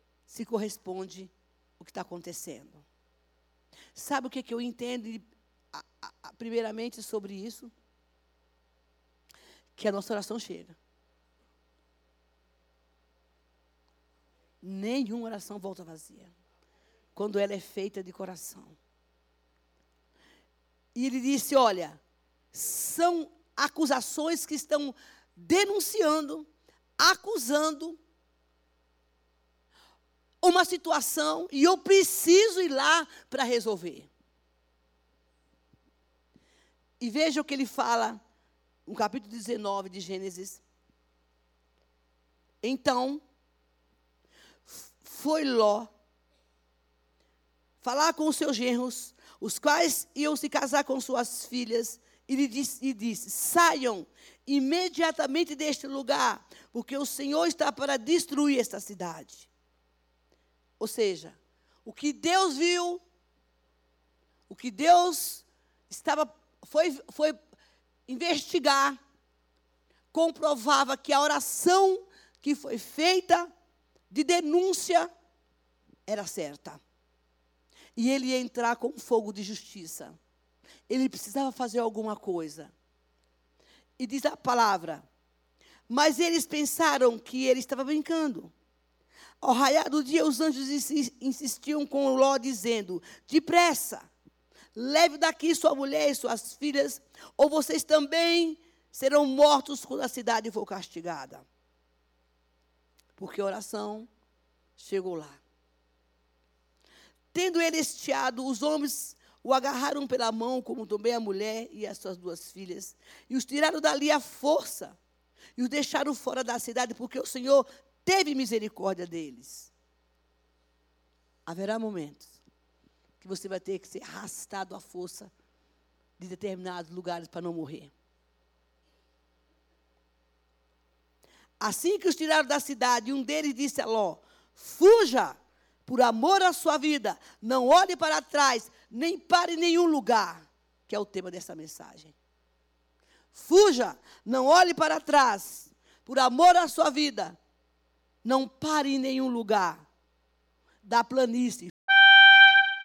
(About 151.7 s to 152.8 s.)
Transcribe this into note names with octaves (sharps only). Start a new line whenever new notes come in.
G5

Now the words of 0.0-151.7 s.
se corresponde o que está acontecendo. Sabe o que, que eu entendo, primeiramente, sobre isso? Que a nossa oração chega. Nenhuma oração volta vazia. Quando ela é feita de coração. E ele disse: Olha, são acusações que estão denunciando, acusando uma situação e eu preciso ir lá para resolver. E veja o que ele fala no capítulo 19 de Gênesis. Então, foi Ló falar com os seus genros, os quais iam se casar com suas filhas, e lhe disse, e disse: Saiam imediatamente deste lugar, porque o Senhor está para destruir esta cidade. Ou seja, o que Deus viu, o que Deus estava foi, foi investigar, comprovava que a oração que foi feita de denúncia era certa. E ele ia entrar com fogo de justiça. Ele precisava fazer alguma coisa. E diz a palavra: Mas eles pensaram que ele estava brincando. Ao raiar do dia, os anjos insistiam com Ló, dizendo: Depressa, leve daqui sua mulher e suas filhas, ou vocês também serão mortos quando a cidade for castigada. Porque a oração chegou lá. Tendo ele estiado, os homens o agarraram pela mão, como também a mulher e as suas duas filhas, e os tiraram dali à força, e os deixaram fora da cidade, porque o Senhor teve misericórdia deles. Haverá momentos que você vai ter que ser arrastado à força de determinados lugares para não morrer. Assim que os tiraram da cidade, um deles disse a Ló: Fuja, por amor à sua vida, não olhe para trás, nem pare em nenhum lugar, que é o tema dessa mensagem. Fuja, não olhe para trás, por amor à sua vida, não pare em nenhum lugar da planície.